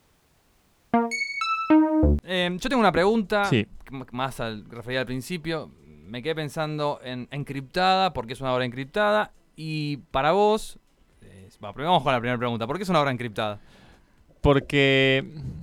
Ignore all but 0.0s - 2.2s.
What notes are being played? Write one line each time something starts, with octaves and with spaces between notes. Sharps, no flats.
A#3
C#7
E6
D#4
D2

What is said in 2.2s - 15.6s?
Eh, yo tengo una pregunta, Sí. m- más al, referida al principio. Me quedé pensando en encriptada, porque es una obra encriptada. Y para vos, eh, va, primero vamos con la primera pregunta. ¿Por qué es una obra encriptada? Porque